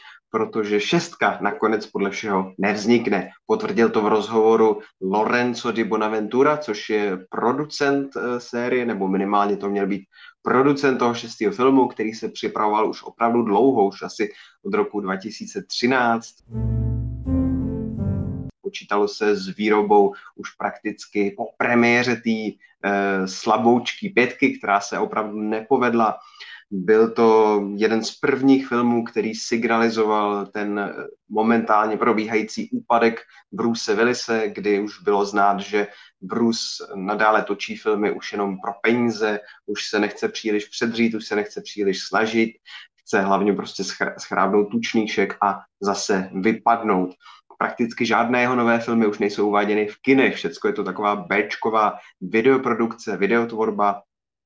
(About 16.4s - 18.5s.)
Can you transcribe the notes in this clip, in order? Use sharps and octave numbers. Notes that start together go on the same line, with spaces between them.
C2 A#2 A3
F1 E2 C3 C4
A3
G1 F2 C3 G3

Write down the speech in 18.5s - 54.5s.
Počítalo se s výrobou už prakticky po premiéře té e, slaboučky pětky, která se opravdu nepovedla. Byl to jeden z prvních filmů, který signalizoval ten momentálně probíhající úpadek Bruce Willise, kdy už bylo znát, že Bruce nadále točí filmy už jenom pro peníze, už se nechce příliš předřít, už se nechce příliš snažit, chce hlavně prostě schrábnout tučníček a zase vypadnout. Prakticky žádné jeho nové filmy už nejsou uváděny v kinech, všecko je to taková Bčková videoprodukce, videotvorba,